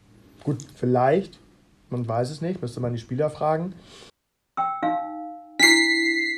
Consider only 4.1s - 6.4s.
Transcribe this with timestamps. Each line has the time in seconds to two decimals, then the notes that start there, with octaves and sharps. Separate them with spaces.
4.57 G5 E6
4.83 D#4 F5
5.59 D4 E4 B6 C7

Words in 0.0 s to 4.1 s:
gut, vielleicht, man weiß es nicht, müsste man die Spieler fragen,